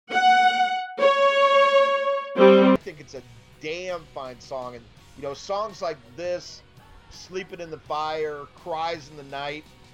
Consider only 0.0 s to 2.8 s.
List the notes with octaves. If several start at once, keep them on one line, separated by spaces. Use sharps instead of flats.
F#5
C#5
G3 C4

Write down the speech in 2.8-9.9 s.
think it's a damn fine song, and you know, songs like this, "Sleeping in the Fire," "Cries in the Night,"